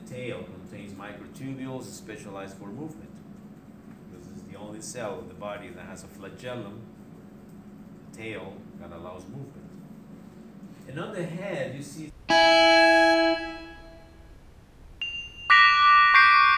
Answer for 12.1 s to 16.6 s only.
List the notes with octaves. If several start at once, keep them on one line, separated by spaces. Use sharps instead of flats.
E4 G#5
F7
D6 F#6 A#6 B6 D7 F7
C#6 G6 B6 C7 D7